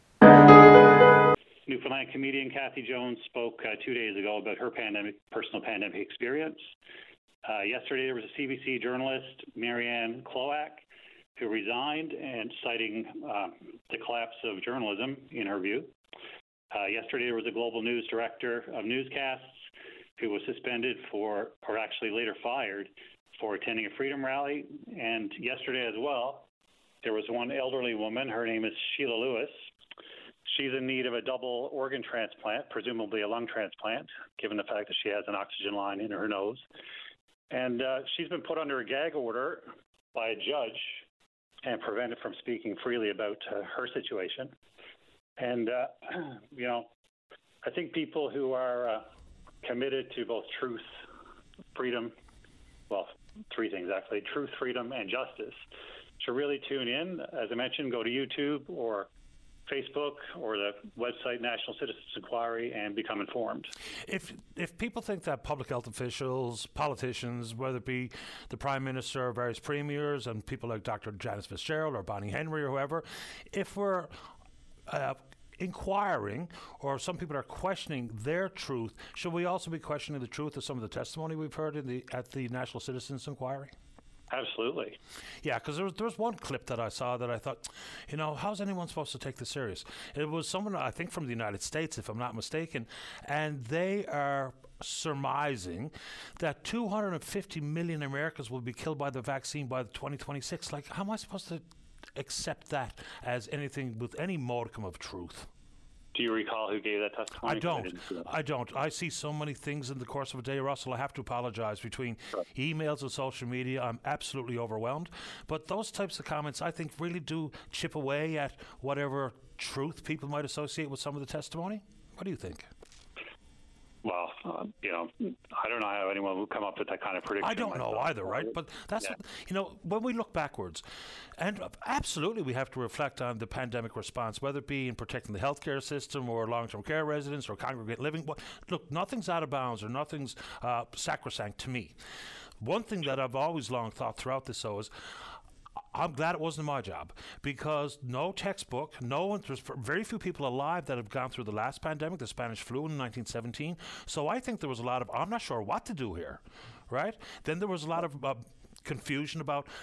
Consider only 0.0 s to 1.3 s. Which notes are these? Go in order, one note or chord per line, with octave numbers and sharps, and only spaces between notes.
D3 G#3 B3 D#4
G#4
B4
B4